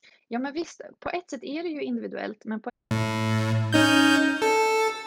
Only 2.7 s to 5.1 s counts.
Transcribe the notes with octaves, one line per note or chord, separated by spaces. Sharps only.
A2
C#4 D#4 G6
A4